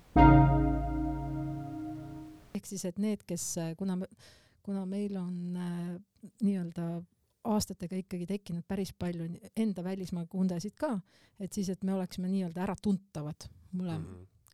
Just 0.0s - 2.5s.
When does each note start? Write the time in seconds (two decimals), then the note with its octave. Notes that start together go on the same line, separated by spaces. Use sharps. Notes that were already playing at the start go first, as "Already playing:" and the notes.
0.16 A1 C#3 D#4 F5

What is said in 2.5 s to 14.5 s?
ehk siis, et need, kes, äh, kuna, kuna meil on äh, nii-öelda aastatega ikkagi tekkinud päris palju enda välismaa kundesid ka, et siis, et me oleksime nii-öelda äratuntavad mõlemad mm -hmm.